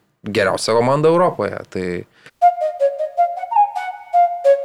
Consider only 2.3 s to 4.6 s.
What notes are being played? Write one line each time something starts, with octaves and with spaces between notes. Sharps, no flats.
F5
D#5
C#5
D#5
F5
F#5
A#5
G#5
F#5
F5
C#5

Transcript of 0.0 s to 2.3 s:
geriausia komanda Europoje. Tai